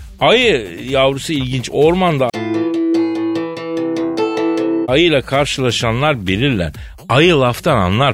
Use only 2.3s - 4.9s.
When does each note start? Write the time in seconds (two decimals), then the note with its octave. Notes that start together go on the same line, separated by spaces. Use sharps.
2.34 A2 F4
2.54 E3
2.74 E3
2.94 A2 G#4
3.15 A2
3.35 E3
3.57 E3
3.77 C3
3.96 E2
4.17 E2 A4
4.37 E3
4.57 C3